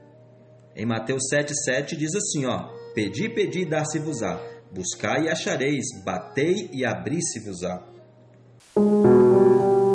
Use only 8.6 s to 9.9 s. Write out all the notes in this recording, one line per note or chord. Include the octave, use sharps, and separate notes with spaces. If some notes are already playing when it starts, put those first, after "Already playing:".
G#3
B2
G3
G3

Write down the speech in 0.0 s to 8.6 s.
Em Mateus 7,7 diz assim: ó, Pedi, pedi e dar-se-vos-á, buscai e achareis, batei e abri-se-vos-á.